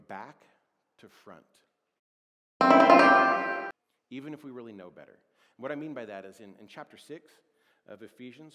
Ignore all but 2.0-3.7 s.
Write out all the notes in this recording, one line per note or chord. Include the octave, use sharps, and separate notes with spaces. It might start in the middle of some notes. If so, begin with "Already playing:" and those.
C4
E4
C4
F4
G4